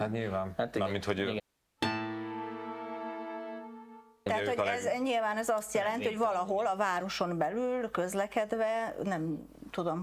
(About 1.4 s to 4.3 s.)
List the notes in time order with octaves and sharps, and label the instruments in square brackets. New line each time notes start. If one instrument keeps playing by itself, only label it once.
[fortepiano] A2 [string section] A#3 A4 [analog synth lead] E4 [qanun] A5